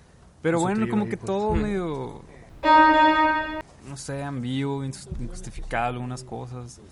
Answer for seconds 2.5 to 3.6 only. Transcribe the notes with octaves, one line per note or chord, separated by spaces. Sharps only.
D#4
D#4